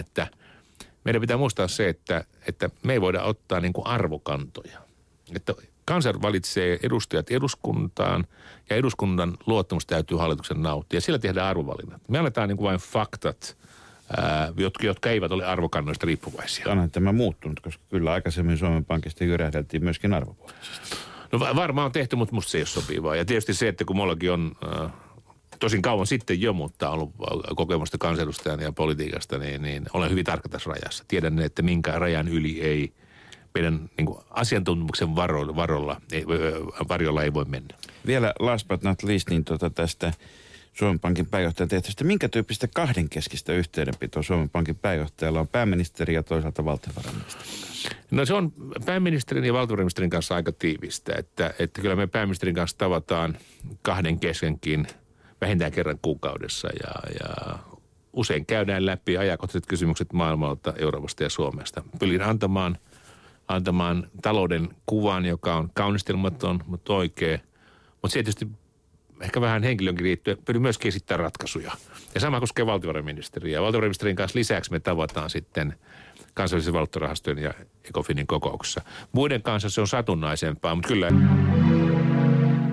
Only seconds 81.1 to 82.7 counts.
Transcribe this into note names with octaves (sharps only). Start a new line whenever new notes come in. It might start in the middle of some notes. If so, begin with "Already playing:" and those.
Already playing: F#2 C#3 G3
C#3 E3 A#3 B4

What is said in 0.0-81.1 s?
että meidän pitää muistaa se, että, että me ei voida ottaa niin kuin arvokantoja. Että kansa valitsee edustajat eduskuntaan ja eduskunnan luottamus täytyy hallituksen nauttia. Sillä tehdään arvovalinnat. Me annetaan niin kuin vain faktat, ää, jotka, jotka eivät ole arvokannoista riippuvaisia. onhan tämä muuttunut, koska kyllä aikaisemmin Suomen Pankista jyrähdeltiin myöskin arvopuolisesti. No va- varmaan on tehty, mutta musta se ei ole sopivaa. Ja tietysti se, että kun mullakin on äh, tosin kauan sitten jo, mutta ollut kokemusta kansanedustajana ja politiikasta, niin, niin olen hyvin tarkka tässä rajassa. Tiedän, että minkä rajan yli ei meidän niin kuin asiantuntemuksen varolla, varolla, ei, varjolla ei voi mennä. Vielä last but not least, niin tota tästä Suomen Pankin pääjohtajan tehtävästä. Minkä tyyppistä kahdenkeskistä yhteydenpitoa Suomen Pankin pääjohtajalla on pääministeri ja toisaalta valtiovarainministeri? No se on pääministerin ja valtiovarainministerin kanssa aika tiivistä, että, että kyllä me pääministerin kanssa tavataan kahden keskenkin vähintään kerran kuukaudessa ja, ja usein käydään läpi ajankohtaiset kysymykset maailmalta, Euroopasta ja Suomesta. Pyrin antamaan, antamaan talouden kuvan, joka on kaunistelmaton, mutta oikea. Mutta se tietysti ehkä vähän henkilönkin liittyen, pyrin myöskin esittämään ratkaisuja. Ja sama koskee valtiovarainministeriä. Valtiovarainministerin kanssa lisäksi me tavataan sitten kansallisen valuuttarahastojen ja Ecofinin kokouksessa. Muiden kanssa se on satunnaisempaa, mutta kyllä